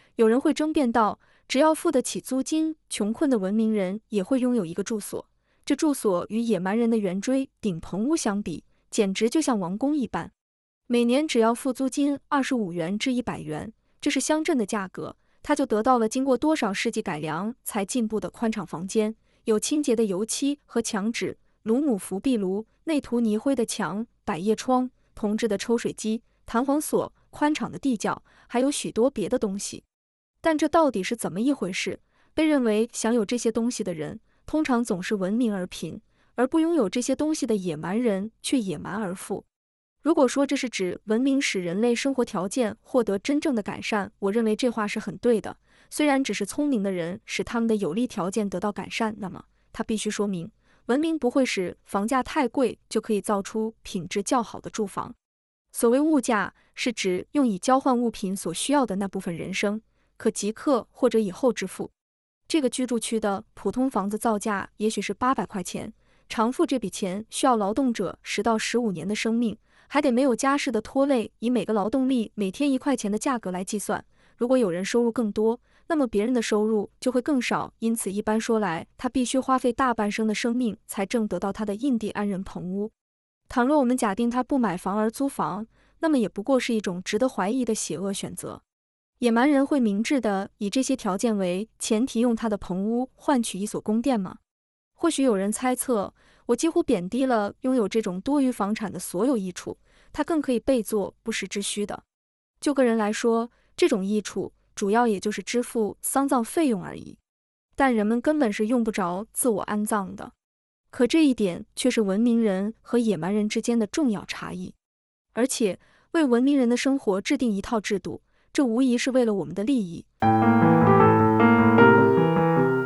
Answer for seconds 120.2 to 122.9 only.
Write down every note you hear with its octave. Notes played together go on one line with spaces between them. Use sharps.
A2 G5
A#3
E3
A2
G4
A2 A4
A2
A#3
A2
C3 A#4
C3
E3
E3
C3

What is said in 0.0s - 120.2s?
有人会争辩道，只要付得起租金，穷困的文明人也会拥有一个住所。这住所与野蛮人的圆锥顶棚屋相比，简直就像王宫一般。每年只要付租金二十五元至一百元，这是乡镇的价格，他就得到了经过多少世纪改良才进步的宽敞房间，有清洁的油漆和墙纸，鲁姆扶壁炉，内涂泥灰的墙，百叶窗，铜制的抽水机，弹簧锁，宽敞的地窖，还有许多别的东西。但这到底是怎么一回事？被认为享有这些东西的人，通常总是文明而贫，而不拥有这些东西的野蛮人却野蛮而富。如果说这是指文明使人类生活条件获得真正的改善，我认为这话是很对的。虽然只是聪明的人使他们的有利条件得到改善，那么他必须说明文明不会使房价太贵就可以造出品质较好的住房。所谓物价，是指用以交换物品所需要的那部分人生，可即刻或者以后支付。这个居住区的普通房子造价也许是八百块钱，偿付这笔钱需要劳动者十到十五年的生命，还得没有家世的拖累，以每个劳动力每天一块钱的价格来计算。如果有人收入更多，那么别人的收入就会更少，因此一般说来，他必须花费大半生的生命才挣得到他的印第安人棚屋。倘若我们假定他不买房而租房，那么也不过是一种值得怀疑的邪恶选择。野蛮人会明智地以这些条件为前提，用他的棚屋换取一所宫殿吗？或许有人猜测，我几乎贬低了拥有这种多余房产的所有益处，它更可以被作不时之需的。就个人来说，这种益处主要也就是支付丧葬费用而已。但人们根本是用不着自我安葬的。可这一点却是文明人和野蛮人之间的重要差异。而且，为文明人的生活制定一套制度。这无疑是为了我们的利益。